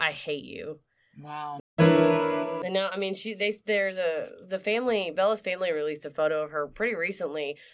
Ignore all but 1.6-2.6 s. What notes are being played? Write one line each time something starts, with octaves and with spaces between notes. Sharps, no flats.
D4 E4 A#4 B4 C#5 E5